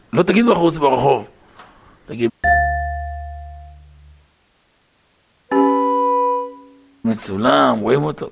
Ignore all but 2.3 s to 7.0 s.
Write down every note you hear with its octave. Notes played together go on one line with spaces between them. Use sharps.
D2 F5 A6
C#4 G4 B4